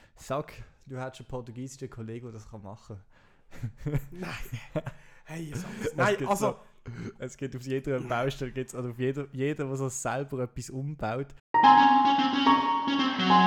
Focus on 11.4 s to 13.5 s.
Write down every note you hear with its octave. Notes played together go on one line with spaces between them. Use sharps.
A#5
C4 G#5 C6
C#4
C#4
C4
C#4
A#5 C#6
C#4
C4
F#3
G#5 C6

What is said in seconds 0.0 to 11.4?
Sag, du hättest einen portugiesischen Kollegen, der das kann machen Nein. Hey, sag es. Nein, also... Es gibt auf jeder Baustelle, gibt's, oder auf jeder, jeder, der so selber etwas umbaut,